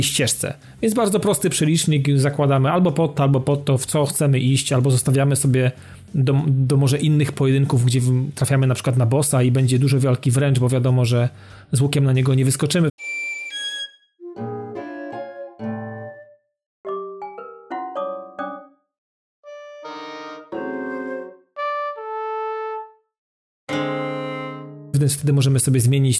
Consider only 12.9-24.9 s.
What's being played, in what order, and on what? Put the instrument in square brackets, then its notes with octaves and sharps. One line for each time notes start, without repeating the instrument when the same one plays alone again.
[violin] D7
G#6
[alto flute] F4
[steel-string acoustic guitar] G2 A#2 [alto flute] G#4
[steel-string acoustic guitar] D4 E4 F4 [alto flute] C#5
[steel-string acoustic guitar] F4 G#5
[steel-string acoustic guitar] A2 C3 [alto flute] D5
[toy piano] G4 D#5 D6
G#5
A#4 B4
C#4 E4 F4 F#5 C6
C#5 D5 A5 D6 D#6
C#4 D4 D5 G5 D6 D#6
[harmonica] D5
D3 D#4 A#4
[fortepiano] A2 E3 A3 [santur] F#3 [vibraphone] C4 C#4 G#4 [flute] C5
[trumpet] D5
A4
[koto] D3 G#3 [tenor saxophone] C4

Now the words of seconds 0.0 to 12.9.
ścieżce. Więc bardzo prosty przelicznik, zakładamy albo pod to, albo pod to, w co chcemy iść, albo zostawiamy sobie do, do może innych pojedynków, gdzie trafiamy na przykład na bossa i będzie dużo walki wręcz, bo wiadomo, że z łukiem na niego nie wyskoczymy,